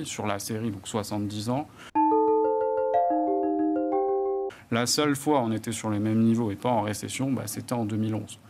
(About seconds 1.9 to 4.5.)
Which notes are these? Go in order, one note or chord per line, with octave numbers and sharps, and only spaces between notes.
D#4 A5
A4
A4
C5
C5
C5
D5 F5
D#4
G4
D#4
D#4
C5
G4 G5
G4
G4